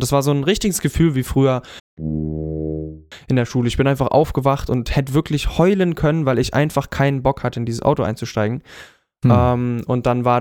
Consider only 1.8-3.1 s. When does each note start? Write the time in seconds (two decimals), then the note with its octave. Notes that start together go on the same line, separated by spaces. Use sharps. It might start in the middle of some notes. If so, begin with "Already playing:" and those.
2.00 D#2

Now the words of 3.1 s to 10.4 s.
in der Schule. Ich bin einfach aufgewacht und hätte wirklich heulen können, weil ich einfach keinen Bock hatte, in dieses Auto einzusteigen. Hm. Ähm, und dann war